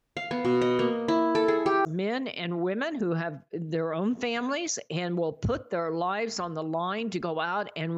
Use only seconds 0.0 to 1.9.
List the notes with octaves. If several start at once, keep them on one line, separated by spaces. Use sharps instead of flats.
F5
B3
B2
D#5
A#3
E4
A4
G#4
G4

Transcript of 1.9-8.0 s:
men and women who have their own families and will put their lives on the line to go out and